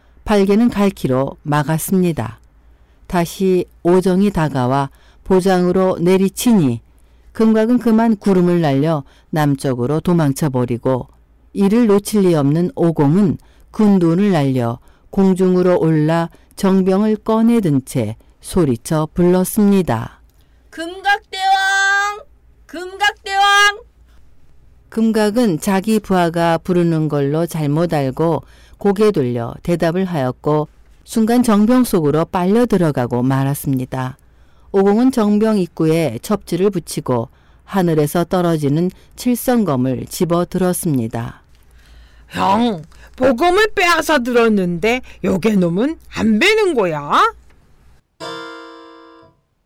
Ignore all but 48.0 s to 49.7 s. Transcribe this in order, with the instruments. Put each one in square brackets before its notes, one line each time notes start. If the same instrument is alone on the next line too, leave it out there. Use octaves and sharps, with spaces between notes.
[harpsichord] E4 A#4 C5 D5 F5